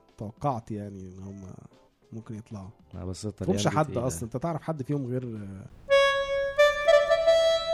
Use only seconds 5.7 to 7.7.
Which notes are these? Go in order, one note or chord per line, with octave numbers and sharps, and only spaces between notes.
C#5
D5
E5
D5
E5
E5